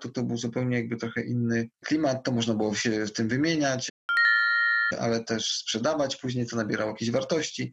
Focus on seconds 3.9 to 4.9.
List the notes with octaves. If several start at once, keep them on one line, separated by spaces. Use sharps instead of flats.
F6
A#6
A6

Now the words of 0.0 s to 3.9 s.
To, to był zupełnie jakby trochę inny klimat, to można było się w tym wymieniać,